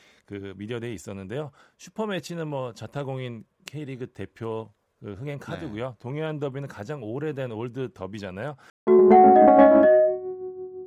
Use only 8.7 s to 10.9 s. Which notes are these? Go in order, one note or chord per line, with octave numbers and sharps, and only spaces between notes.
A3 F#4
G#3
A3 F#5
C#4
D#4 D#5
C#4
C#4 D#5
E4
F#4 D#5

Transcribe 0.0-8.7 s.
그 media day 있었는데요. 슈퍼매치는 뭐 자타공인 K리그 대표 그 흥행 카드고요. 동해안 더비는 가장 오래된 old derby잖아요.